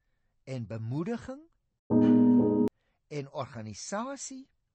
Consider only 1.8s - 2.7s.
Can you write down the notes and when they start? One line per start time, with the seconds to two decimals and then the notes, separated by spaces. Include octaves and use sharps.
1.90 A#2 G#3 B3 D#4 G#4
2.38 A#2 G#3 B3 D#4 G#4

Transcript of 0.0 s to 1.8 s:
en bemoediging